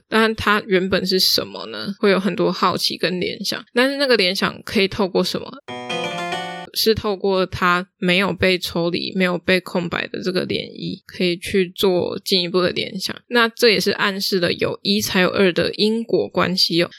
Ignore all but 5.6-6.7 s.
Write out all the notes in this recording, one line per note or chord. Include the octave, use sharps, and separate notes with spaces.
B2
F3 B3 B4
D4 D5
F3
F4 F5
D4 F#4 F#5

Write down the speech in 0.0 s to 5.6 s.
但它原本是什么呢？会有很多好奇跟联想。但是那个联想可以透过什么？